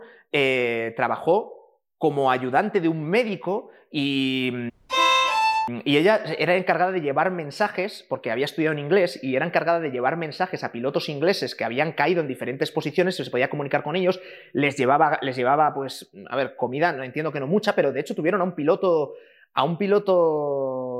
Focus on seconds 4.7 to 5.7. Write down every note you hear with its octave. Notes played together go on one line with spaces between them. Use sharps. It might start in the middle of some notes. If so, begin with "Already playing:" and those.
E4 C5
A5